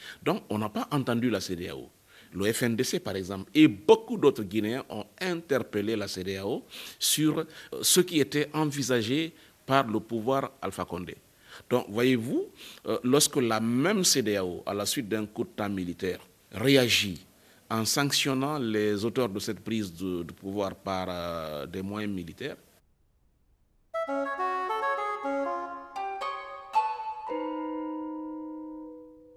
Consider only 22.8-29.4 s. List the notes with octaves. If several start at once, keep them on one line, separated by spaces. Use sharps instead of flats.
E5
C#4
C#5
F#4
A4
C#5
G#4
C#4
F4
G4
C#5 C6 C#6 D#6
B4 A5 C#6 E6
D#4 B4 C5 A#5 B5